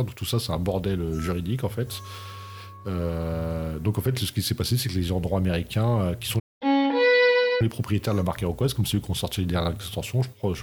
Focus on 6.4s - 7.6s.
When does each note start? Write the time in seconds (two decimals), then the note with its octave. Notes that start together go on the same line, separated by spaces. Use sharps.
6.63 C#4
6.93 B4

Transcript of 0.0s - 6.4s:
Donc tout ça, c'est un bordel euh, juridique, en fait. Donc en fait, ce qui s'est passé, c'est que les endroits américains, euh, qui sont